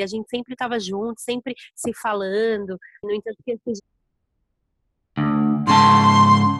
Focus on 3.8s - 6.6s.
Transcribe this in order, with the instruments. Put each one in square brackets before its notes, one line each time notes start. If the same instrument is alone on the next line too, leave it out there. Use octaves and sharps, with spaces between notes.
[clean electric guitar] D2
[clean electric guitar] G#2 C#3 A5 [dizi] C6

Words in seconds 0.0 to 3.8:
a gente sempre estava junto, sempre se falando. No entanto, esses